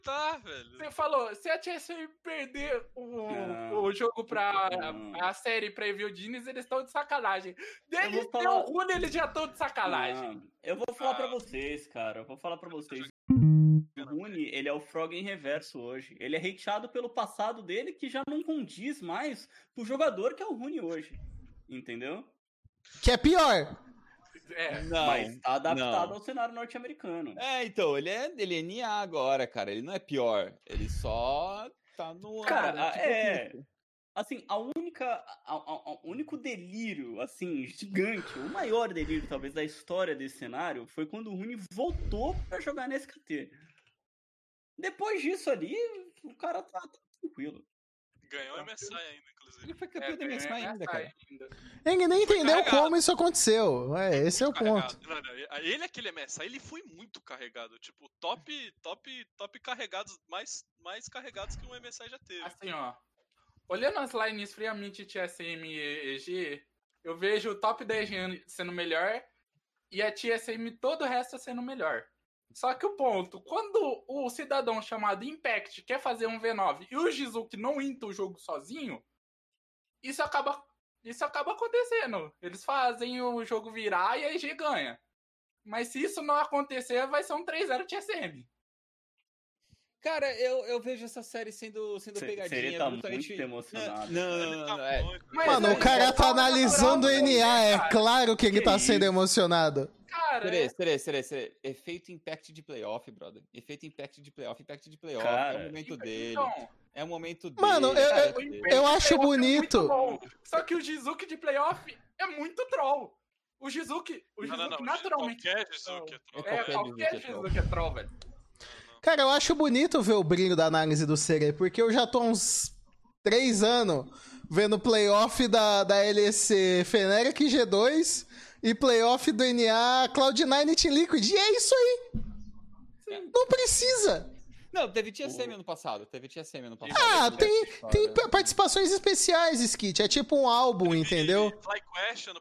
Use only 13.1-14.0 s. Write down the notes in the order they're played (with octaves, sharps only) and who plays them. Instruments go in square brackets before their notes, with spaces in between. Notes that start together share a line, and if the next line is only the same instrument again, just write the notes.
[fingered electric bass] C4
A#2
D#3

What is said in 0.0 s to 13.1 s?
tá, velho. você falou, se a TSM perder o, Não. o jogo pra Não. a série pra Evil Genius, eles estão de sacanagem. Deles falar- o Rune, eles já estão de sacanagem. Não, eu vou falar pra Ah. vocês, cara. Eu vou falar pra vocês.